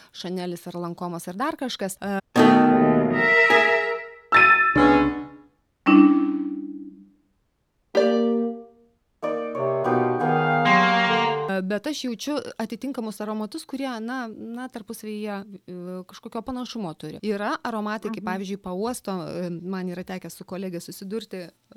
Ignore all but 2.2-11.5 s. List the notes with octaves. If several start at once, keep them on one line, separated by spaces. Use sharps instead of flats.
B2 D#3 A3
D#2
A#4 E5
G#4
E6 A6 D#7
C2 C#3 G#3 B3 C#4 D4
G3 C#4 D4 E4
A#3 G4 D5
A#3 D#4 D5
C3 C#5
B2 B3 D#4 F4 G4
D#3 B3 G#4 F5 G5
F#3 A#3 G4 A#5 C6
D3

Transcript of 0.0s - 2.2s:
šanelis ar lankomas ar dar kažkas,